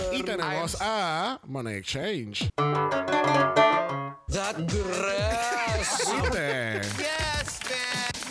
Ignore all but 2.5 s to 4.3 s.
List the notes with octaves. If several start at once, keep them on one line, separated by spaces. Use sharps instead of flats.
D3
G2
F#2 C#4
F#3 D4
C#3 D4
C#4
F#2
A3 D4
F3
C#3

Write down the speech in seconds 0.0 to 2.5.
Y tenemos a Money Exchange.